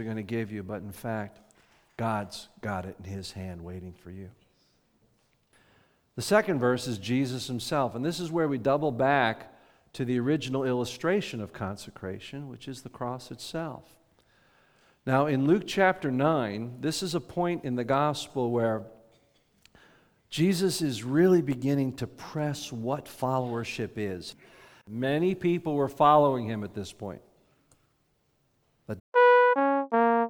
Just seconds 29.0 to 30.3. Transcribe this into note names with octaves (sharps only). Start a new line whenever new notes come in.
B4
C#4
A#3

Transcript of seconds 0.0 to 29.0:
are going to give you, but in fact, God's got it in His hand waiting for you. The second verse is Jesus Himself, and this is where we double back to the original illustration of consecration, which is the cross itself. Now, in Luke chapter 9, this is a point in the gospel where Jesus is really beginning to press what followership is. Many people were following him at this point. That